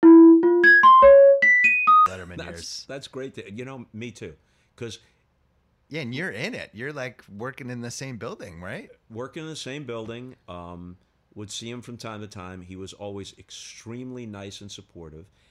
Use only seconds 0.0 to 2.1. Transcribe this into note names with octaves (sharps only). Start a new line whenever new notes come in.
E4
F4
G#6
C6
C#5
B6
D#7
D#6